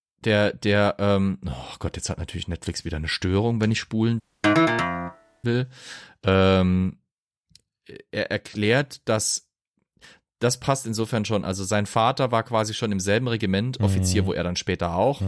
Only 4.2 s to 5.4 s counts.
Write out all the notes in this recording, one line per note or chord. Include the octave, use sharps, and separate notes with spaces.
G#2
E3
A#2
F2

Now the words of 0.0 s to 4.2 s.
der, der, ähm, oh Gott, jetzt hat natürlich Netflix wieder eine Störung, wenn ich spulen